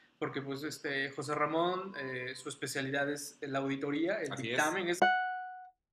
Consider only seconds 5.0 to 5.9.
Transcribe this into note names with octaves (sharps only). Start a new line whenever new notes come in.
F#5